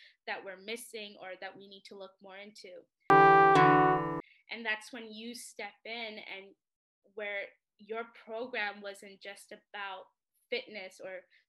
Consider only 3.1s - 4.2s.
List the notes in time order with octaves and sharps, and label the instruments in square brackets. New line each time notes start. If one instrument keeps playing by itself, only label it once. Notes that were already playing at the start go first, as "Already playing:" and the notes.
Already playing: [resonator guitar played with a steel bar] D3 E3 [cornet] G4
[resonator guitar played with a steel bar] D3 E3 [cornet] F#4